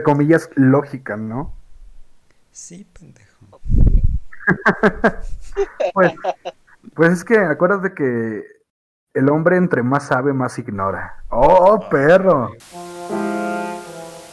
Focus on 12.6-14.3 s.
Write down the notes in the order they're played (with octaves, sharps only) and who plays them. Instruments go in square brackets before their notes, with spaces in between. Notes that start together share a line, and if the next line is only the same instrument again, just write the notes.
[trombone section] F3
[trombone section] F3 [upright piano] G#3 E4 G4
[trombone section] E3